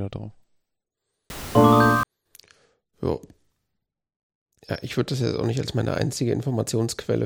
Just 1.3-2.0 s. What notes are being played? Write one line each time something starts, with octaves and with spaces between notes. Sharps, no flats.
A#2 A3 D4 C6
D6
D#6
G6